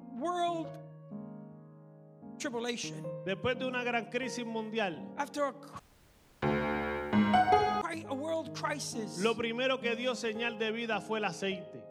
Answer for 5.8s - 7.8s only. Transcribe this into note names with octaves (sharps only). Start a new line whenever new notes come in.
D2
G#2
F#5
G#4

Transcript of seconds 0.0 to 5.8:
world tribulation, después de una gran crisis mundial, after a,